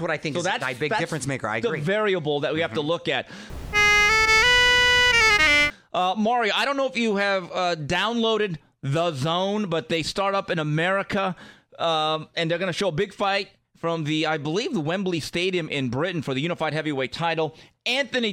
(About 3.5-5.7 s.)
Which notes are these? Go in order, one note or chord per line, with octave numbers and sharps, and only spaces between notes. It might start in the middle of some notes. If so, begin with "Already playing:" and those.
G#4
A4
A4
B4
A#4
A4
G#4
D#4
D4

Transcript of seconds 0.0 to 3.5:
what I think so is a big difference maker. I agree. the variable that we have to look at.